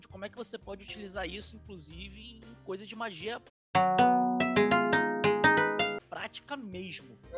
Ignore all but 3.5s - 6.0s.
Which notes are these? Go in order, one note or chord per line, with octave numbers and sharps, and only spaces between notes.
F#3
B3
E5
G#3
F4
D#4
G#3
D#4
B4
F5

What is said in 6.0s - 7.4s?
prática mesmo. É